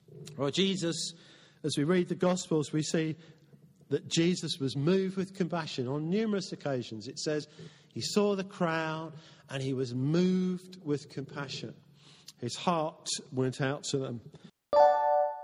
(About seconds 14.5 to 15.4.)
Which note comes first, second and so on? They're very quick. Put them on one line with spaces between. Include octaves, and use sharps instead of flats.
D5 A5 F#5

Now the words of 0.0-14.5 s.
Lord Jesus, as we read the Gospels, we see that Jesus was moved with compassion on numerous occasions. It says he saw the crowd and he was moved with compassion. His heart went out to them.